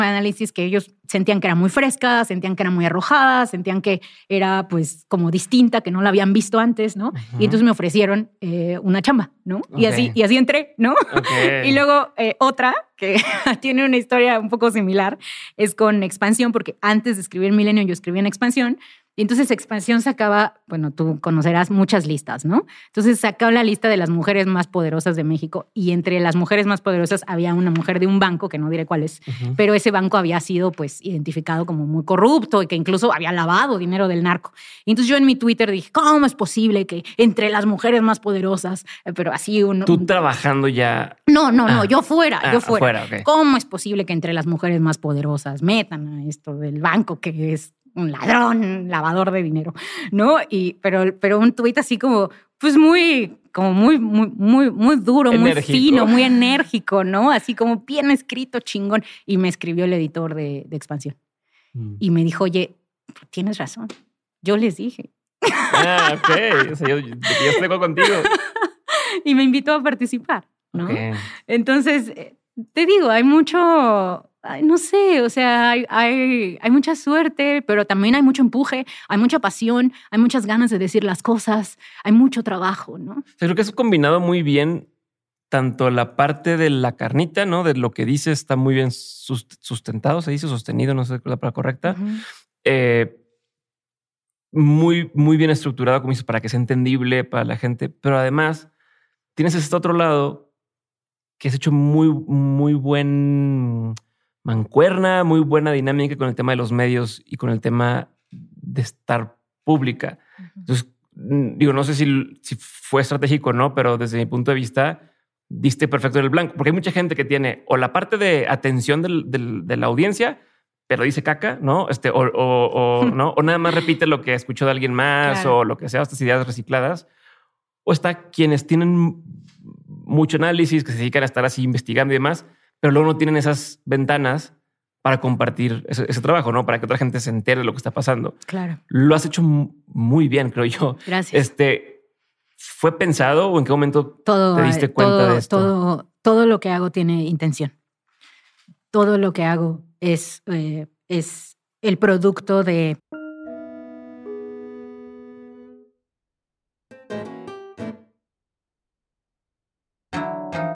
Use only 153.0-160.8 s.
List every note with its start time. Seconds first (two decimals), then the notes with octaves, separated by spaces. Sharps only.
153.12 D#4 F6
153.47 B3 E5
154.26 G#4
156.91 C4
157.10 D2 A2 E3 G3 G#3 C5
157.25 E3 A#3 C#4 F#4
157.47 G4
157.77 G2 A#2 E3 A3 D4
160.13 D3 F#3 D4 E4
160.52 E3 F3 D#4 A#4